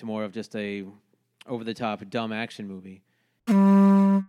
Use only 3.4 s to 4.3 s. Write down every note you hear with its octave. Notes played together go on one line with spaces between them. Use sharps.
A#3
G3